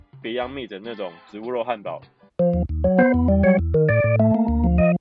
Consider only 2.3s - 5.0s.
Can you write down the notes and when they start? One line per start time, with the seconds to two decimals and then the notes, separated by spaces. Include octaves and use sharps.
2.39 F3
2.54 D#2
2.69 D#2
2.84 F#3
2.98 B3 C5
3.14 E2
3.28 G3
3.43 F#3 C#5
3.59 E2
3.74 D#3
3.89 A2 D5
4.04 A2
4.20 A3
4.35 A#3
4.48 D2
4.64 F3
4.78 D#5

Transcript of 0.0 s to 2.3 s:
Beyond Meat 的那种植物肉汉堡，